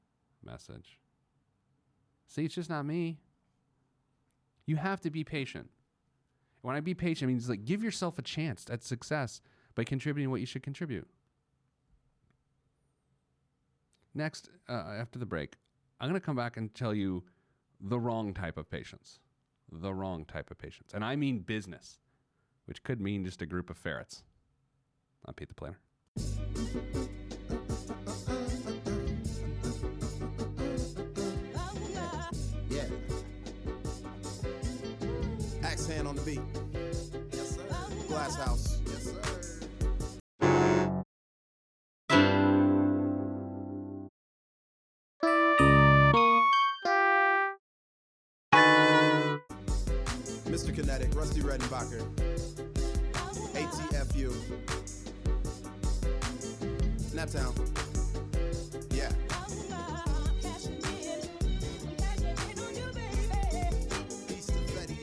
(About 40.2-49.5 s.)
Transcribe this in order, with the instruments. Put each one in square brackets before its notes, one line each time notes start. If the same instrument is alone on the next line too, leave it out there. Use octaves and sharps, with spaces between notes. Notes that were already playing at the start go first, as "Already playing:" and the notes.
[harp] F#1 E4 G4 [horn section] G#2 D3 F#3 [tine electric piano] F4
[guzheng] G2 C4 D4 E4 F4 E5
[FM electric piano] E4 E5 [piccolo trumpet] D5
[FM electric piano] C#2 D#5 A#5
[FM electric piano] A#3 D#6 [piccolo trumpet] C#6
[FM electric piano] G6
[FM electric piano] F4 [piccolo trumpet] G4
[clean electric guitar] D3 F#4 G#5 [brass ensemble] D#3 D#4 [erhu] B4 [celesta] C#6 A6